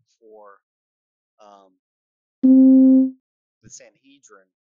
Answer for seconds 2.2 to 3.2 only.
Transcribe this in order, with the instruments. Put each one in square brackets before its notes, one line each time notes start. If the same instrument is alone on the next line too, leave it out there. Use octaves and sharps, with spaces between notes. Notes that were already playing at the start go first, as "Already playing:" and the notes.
[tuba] C4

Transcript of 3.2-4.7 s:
the Sanhedrin,